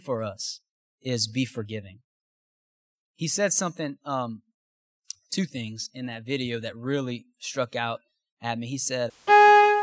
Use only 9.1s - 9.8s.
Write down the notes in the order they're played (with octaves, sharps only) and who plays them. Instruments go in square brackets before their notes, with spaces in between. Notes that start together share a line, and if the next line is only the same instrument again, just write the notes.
[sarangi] G#4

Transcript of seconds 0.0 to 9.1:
for us is be forgiving. He said something um, two things in that video that really struck out at me. He said,